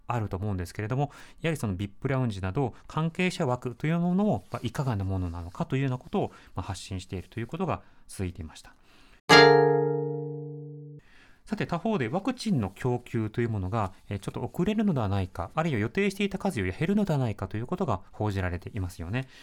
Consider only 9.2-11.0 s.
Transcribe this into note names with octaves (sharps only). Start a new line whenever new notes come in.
D3 G#4 A#4 F5